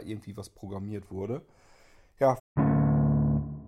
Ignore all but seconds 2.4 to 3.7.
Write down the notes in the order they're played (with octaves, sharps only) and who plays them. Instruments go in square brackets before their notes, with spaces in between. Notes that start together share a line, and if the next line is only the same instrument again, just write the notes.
[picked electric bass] D1 D3 A3 C#4